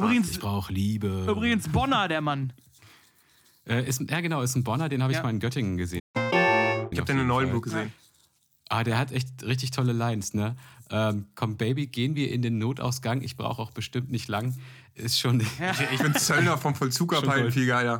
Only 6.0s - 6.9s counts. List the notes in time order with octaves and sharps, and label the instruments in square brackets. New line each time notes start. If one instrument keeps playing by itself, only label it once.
[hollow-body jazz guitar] A#2 [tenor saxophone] C5
[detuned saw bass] F3 [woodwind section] A#3 G5 A5 [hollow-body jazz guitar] F4 G4 [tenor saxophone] C#5
[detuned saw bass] A2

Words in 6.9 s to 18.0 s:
ich habe den in. Neuenburg gesehen. Ah, der hat echt richtig tolle Lines, ne? Ähm, komm, Baby, gehen wir in den Notausgang. Ich brauche auch bestimmt nicht lang. Ist schon. Ja. Ich, ich finde Zöllner vom Vollzugabhalten Schon viel geiler.